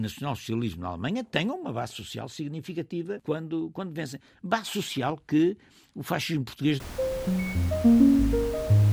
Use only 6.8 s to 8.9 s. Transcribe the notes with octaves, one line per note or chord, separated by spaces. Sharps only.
C5
F#3
C#7
F2
D#5
A#3
C#4
G#1
A#4
D#5
G#2